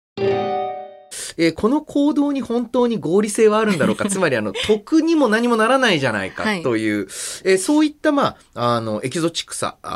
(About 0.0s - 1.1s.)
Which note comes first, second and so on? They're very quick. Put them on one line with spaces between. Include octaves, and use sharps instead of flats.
G4 D5 D#5 G5 F#5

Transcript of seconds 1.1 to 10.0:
えー、この行動に本当に合理性はあるんだろうか、 つまり、あの、得にも何もならないじゃないかという、はい、えー、そういった、まあ、あの、エキゾチックさ